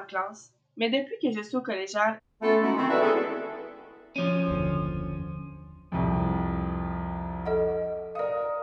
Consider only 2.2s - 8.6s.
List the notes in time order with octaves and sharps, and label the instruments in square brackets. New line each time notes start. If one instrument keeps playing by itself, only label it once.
[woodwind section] A3 B3 C#4 F4 A4
G#3 B3 C#4 D#4 E4 F#4
D#3 C4
E4 F#4 A4 B4 D5 E5
B3 C#4 E4 G#4 A4
[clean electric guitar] F3 C#4
[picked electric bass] F#1 D#2 D3
[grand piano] C2 F2
[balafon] A4 D#5 F#5
[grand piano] A#4 D#6 [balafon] D5 F5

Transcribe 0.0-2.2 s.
classe, mais depuis que je suis au collégial